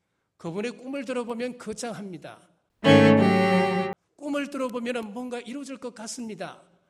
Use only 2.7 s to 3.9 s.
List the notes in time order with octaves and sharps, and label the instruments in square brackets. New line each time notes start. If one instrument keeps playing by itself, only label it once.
[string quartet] G#2 C#4 [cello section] D#3 A3
[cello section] F#3 [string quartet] G4